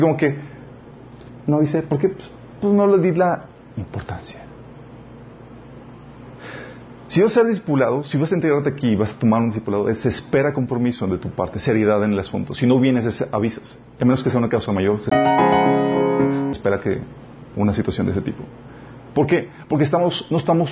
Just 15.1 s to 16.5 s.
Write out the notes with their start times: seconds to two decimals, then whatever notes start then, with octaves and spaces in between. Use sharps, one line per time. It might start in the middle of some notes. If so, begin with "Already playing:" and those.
15.11 C#3 D#5 F#5
15.25 F#5 A#5
15.38 F3 G#3 G#5 B5
15.52 F#5 A#5
15.66 C#3
15.92 F3 G#3
16.19 C#3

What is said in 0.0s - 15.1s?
como que no avisé, ¿por qué? Pues, pues no le di la importancia. Si vas a ser discipulado, si vas a integrarte aquí vas a tomar un discipulado, se espera compromiso de tu parte, seriedad en el asunto. Si no vienes, avisas. A menos que sea una causa mayor, se